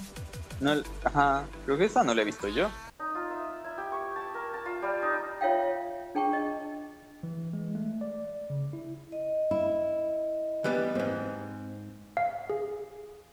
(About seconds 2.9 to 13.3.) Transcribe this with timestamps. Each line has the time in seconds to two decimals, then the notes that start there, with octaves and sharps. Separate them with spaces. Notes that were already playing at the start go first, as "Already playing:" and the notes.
3.00 D#4
3.15 F4
3.30 E5
3.64 E4
3.78 G4
3.92 C#6
4.16 A5
4.34 A#4
4.54 A5
4.65 F4
4.82 G3
5.02 D#4
5.41 F4 C#5 E5 F5 G5
6.15 D4 G#4 G5 A5 C#6
6.33 D#5
7.23 E3
7.53 G#3
7.75 A3
8.01 D5
8.50 C#3
8.73 E4
9.12 D#5
9.51 E4
10.64 E3 G3 B3
10.95 E2 G#2 C4
12.17 F5
12.50 G#4